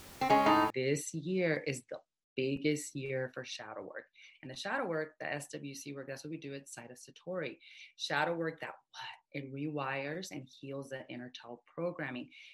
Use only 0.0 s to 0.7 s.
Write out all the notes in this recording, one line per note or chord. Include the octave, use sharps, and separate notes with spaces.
C4
G#3 C#4
A2 D#4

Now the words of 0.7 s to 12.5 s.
this year is the biggest year for shadow work. And the shadow work, the SWC work, that's what we do at Site of Satori. Shadow work that what? It rewires and heals the inner child programming.